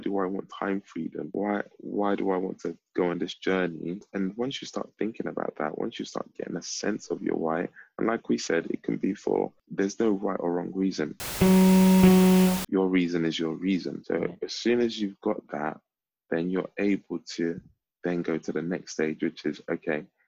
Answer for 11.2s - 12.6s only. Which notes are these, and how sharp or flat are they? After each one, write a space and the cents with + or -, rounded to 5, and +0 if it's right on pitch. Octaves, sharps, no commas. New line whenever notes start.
F#3 +20
F#3 +5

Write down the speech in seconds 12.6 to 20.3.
Your reason is your reason. So as soon as you've got that, then you're able to then go to the next stage, which is okay,